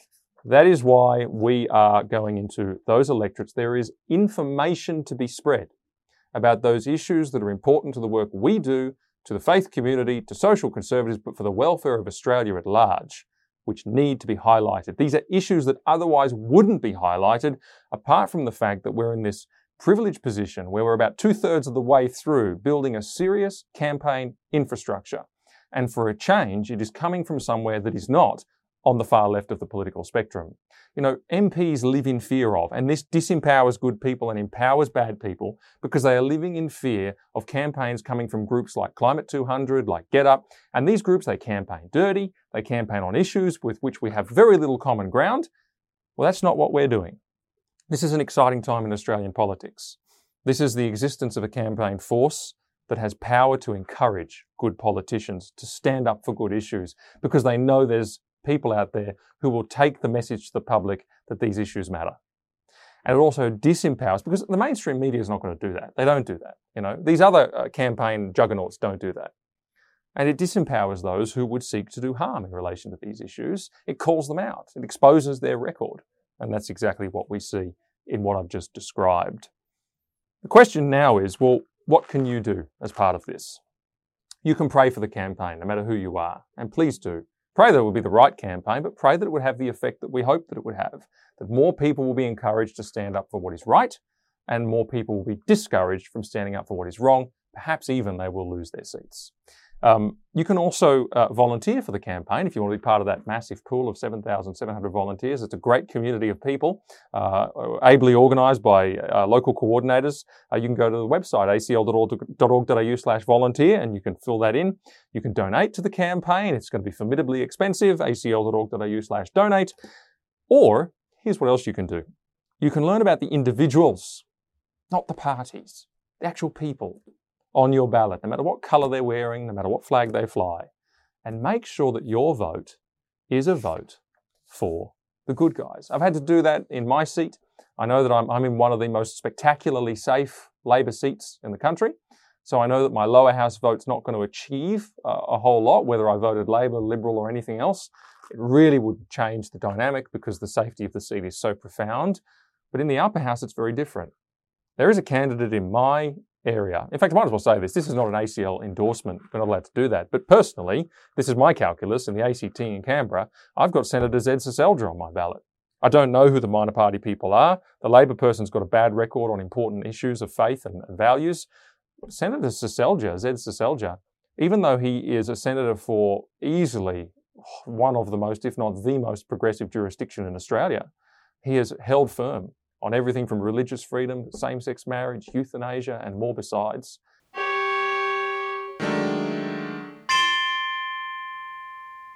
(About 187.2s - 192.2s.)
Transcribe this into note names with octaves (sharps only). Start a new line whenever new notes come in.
G4 C#5
D#3 F#3 G#3 A3 D4
C6 A6 C7 D7 E7 G7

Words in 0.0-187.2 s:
That is why we are going into those electorates. There is information to be spread about those issues that are important to the work we do, to the faith community, to social conservatives, but for the welfare of Australia at large, which need to be highlighted. These are issues that otherwise wouldn't be highlighted, apart from the fact that we're in this privileged position where we're about two thirds of the way through building a serious campaign infrastructure. And for a change, it is coming from somewhere that is not on the far left of the political spectrum. You know, MPs live in fear of, and this disempowers good people and empowers bad people because they are living in fear of campaigns coming from groups like Climate 200, like Get Up. And these groups, they campaign dirty, they campaign on issues with which we have very little common ground. Well, that's not what we're doing. This is an exciting time in Australian politics. This is the existence of a campaign force that has power to encourage good politicians to stand up for good issues because they know there's people out there who will take the message to the public that these issues matter. And it also disempowers, because the mainstream media is not going to do that. They don't do that. You know, these other uh, campaign juggernauts don't do that. And it disempowers those who would seek to do harm in relation to these issues. It calls them out. It exposes their record. And that's exactly what we see in what I've just described. The question now is, well, what can you do as part of this? You can pray for the campaign, no matter who you are. And please do. Pray that it will be the right campaign, but pray that it would have the effect that we hope that it would have. That more people will be encouraged to stand up for what is right, and more people will be discouraged from standing up for what is wrong. Perhaps even they will lose their seats. Um, you can also uh, volunteer for the campaign if you want to be part of that massive pool of 7,700 volunteers. It's a great community of people, uh, ably organised by uh, local coordinators. Uh, you can go to the website acl.org.au slash volunteer and you can fill that in. You can donate to the campaign. It's going to be formidably expensive, acl.org.au slash donate. Or here's what else you can do. You can learn about the individuals, not the parties, the actual people on your ballot, no matter what colour they're wearing, no matter what flag they fly, and make sure that your vote is a vote for the good guys. I've had to do that in my seat. I know that I'm, I'm in one of the most spectacularly safe Labor seats in the country. So I know that my lower house vote's not going to achieve a whole lot, whether I voted Labor, Liberal, or anything else. It really would change the dynamic because the safety of the seat is so profound. But in the upper house, it's very different. There is a candidate in my area. In fact, I might as well say this. This is not an ACL endorsement. We're not allowed to do that. But personally, this is my calculus in the ACT in Canberra. I've got Senator Zed Seselja on my ballot. I don't know who the minor party people are. The Labor person's got a bad record on important issues of faith and, and values. Senator Seselja, Zed Seselja, even though he is a senator for easily one of the most, if not the most progressive jurisdiction in Australia, he has held firm on everything from religious freedom, same sex marriage, euthanasia, and more besides.